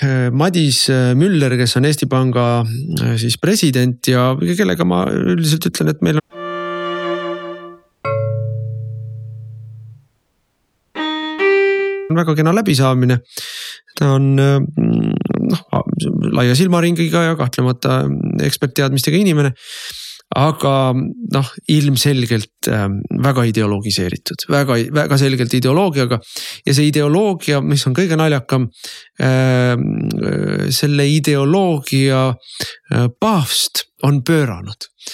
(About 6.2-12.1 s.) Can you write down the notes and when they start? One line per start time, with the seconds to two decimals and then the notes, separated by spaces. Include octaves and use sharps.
6.35 F3 D5
8.05 A2 C#3 C#5
10.96 D#4
11.38 G4